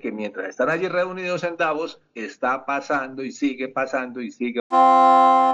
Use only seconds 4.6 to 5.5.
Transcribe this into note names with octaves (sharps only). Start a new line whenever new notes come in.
C4 F4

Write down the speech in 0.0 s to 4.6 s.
que mientras están allí reunidos en Davos, está pasando y sigue pasando y sigue